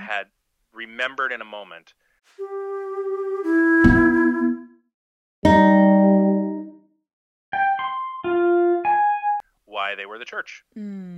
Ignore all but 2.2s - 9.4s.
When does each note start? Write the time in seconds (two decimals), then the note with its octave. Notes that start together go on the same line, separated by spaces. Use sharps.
2.39 G4
3.44 E4
3.84 B3
5.45 G3 D#4
7.53 G5
7.79 C6
8.24 F4
8.85 G#5